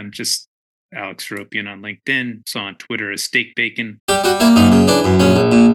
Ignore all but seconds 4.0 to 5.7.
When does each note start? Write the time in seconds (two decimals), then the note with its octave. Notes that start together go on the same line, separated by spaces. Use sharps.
4.09 G3 G4
4.24 G3 F#4
4.40 A#3 E4
4.56 F#2 D#4
4.72 C#3
4.88 E3 D4
5.05 F#2
5.20 A#1 C#4
5.36 A#1
5.52 A#2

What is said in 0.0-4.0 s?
I'm just Alex Seropian on LinkedIn. So on Twitter as Steak Bacon.